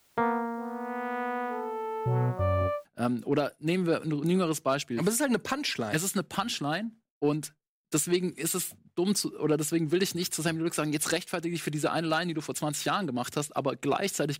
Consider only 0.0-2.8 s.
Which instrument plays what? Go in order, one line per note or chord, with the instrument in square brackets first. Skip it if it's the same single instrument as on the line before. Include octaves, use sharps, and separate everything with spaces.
[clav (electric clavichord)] A#3 [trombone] B3
[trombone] B3
[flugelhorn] A4
[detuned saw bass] B2 [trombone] F#3
[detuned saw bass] F#2 [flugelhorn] D5